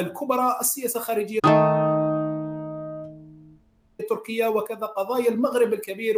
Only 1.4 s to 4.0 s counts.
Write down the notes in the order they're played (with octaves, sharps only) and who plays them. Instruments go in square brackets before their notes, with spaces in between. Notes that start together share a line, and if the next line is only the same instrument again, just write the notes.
[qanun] D#3 A3 A4 [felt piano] D#4 D#6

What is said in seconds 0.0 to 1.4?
الكبرى السياسة الخارجية